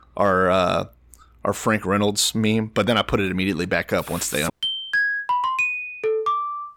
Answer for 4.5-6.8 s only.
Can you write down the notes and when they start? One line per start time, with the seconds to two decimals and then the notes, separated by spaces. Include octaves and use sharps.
4.63 G7
4.93 G#6
5.29 B5
5.44 C6
5.59 D#7
6.04 A4
6.26 D6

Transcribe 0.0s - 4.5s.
our uh, our Frank Reynolds meme, but then I put it immediately back up once they Fuck